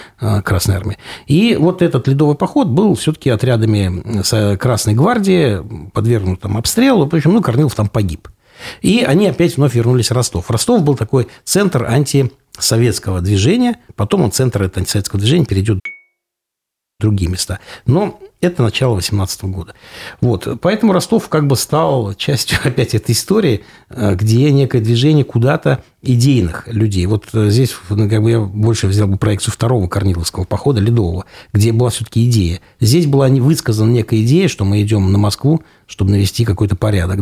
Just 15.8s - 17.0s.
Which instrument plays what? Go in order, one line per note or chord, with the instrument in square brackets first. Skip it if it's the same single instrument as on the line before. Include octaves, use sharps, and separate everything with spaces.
[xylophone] C#7